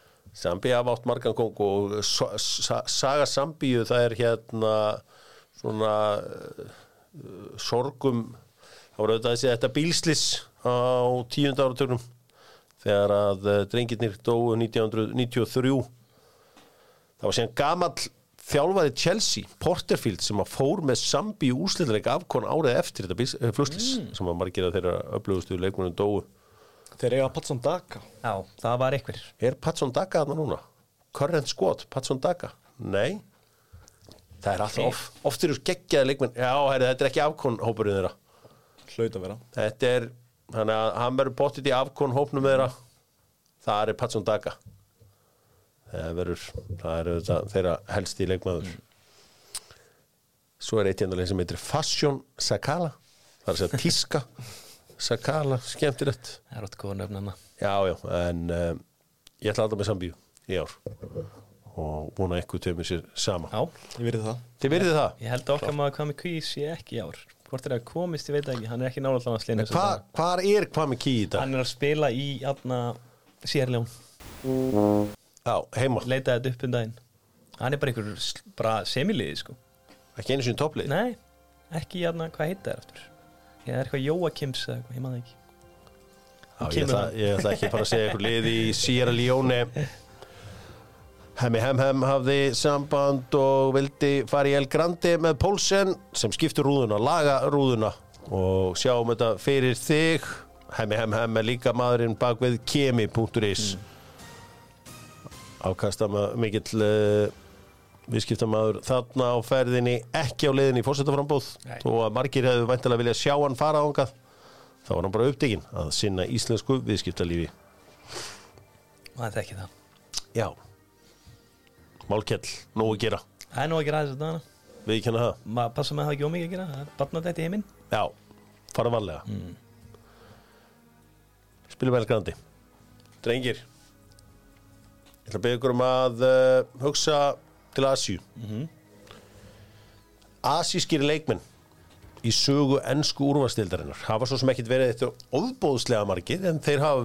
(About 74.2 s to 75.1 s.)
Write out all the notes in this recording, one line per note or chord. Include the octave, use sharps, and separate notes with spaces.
C3
G#2